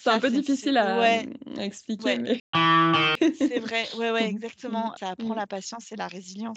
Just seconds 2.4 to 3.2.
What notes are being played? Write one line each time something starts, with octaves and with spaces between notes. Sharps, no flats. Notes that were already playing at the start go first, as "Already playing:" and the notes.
E3
D#3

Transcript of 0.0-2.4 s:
C'est un peu difficile à ouais. expliquer.